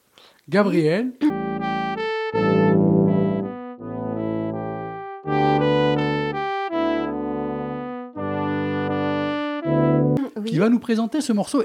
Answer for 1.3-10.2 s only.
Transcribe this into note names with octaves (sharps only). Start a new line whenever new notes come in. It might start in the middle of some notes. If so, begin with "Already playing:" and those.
Already playing: A1 A2 G3 G4
G4
A4
A1 G2 E3 G3 A4
E4
B3
A1 A2 E3 B3
E4
G4
D2 D3 B3 G4
B4
A4
G4
D2 D3 B3 E4
B3
G2 D3 B3 D4
D4
D2 D3 B3 E4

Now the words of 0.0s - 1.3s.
Gabriel,